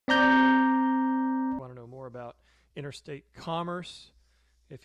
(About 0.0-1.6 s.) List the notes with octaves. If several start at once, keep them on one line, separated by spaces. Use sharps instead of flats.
C4 D5 A#5 G6